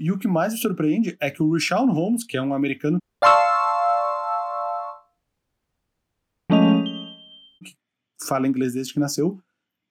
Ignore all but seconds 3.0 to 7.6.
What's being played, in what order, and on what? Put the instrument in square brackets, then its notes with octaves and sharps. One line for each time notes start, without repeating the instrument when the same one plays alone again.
[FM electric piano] D5 F5 A5 C6 C#6 E6
[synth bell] F3 G#3 A3 C#4 D#5 F7
G7